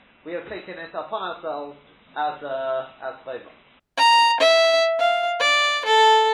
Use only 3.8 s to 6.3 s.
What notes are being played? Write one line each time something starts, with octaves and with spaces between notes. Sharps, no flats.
A#5
E5
F5
D5
A4